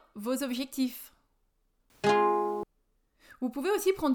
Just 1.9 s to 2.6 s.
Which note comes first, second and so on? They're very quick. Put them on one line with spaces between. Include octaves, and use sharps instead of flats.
G#3 G#4 F4